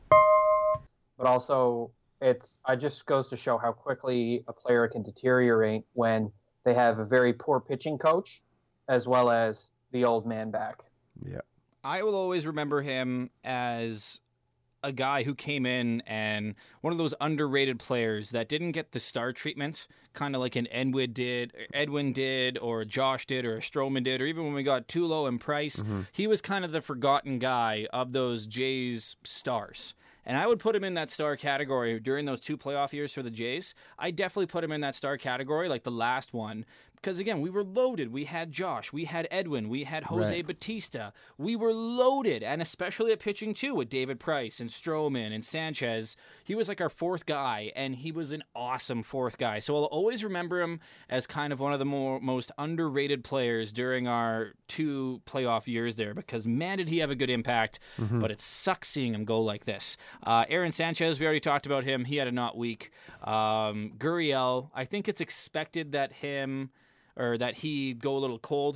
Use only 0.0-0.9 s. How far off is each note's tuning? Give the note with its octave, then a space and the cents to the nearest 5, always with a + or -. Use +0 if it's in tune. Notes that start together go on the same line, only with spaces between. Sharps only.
D#5 +0 C6 +15